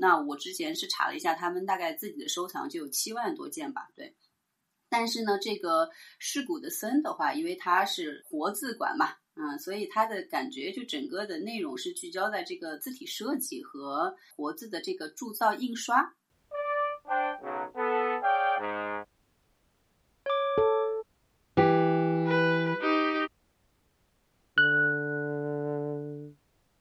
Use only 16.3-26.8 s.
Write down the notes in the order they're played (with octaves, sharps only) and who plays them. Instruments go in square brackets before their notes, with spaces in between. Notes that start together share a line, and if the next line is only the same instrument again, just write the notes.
[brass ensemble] D5
D4 C5 G5
B1 C#3 F#3
B3 A4
G#4 C#5 D5 F5 G5
G#2
[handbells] C#5 D6
[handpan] A4
[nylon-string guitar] E3 G4
[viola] B4
D#4 G4
[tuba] D3 [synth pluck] F#6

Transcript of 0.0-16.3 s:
那我之前是查了一下，他们大概自己的收藏就有七万多件吧，对。但是呢，这个世古的森的话，因为它是活字馆嘛，嗯，所以它的感觉就整个的内容是聚焦在这个字体设计和活字的这个铸造、印刷，